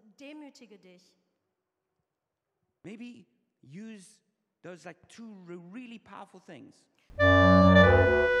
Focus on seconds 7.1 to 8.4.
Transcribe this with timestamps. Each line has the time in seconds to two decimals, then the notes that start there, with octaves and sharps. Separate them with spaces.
7.18 F#2 D5
7.40 F#3
7.63 F#2
7.74 D5
7.83 D2 B4
8.05 D2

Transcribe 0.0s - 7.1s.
demütige dich. Maybe use those like two re- really powerful things.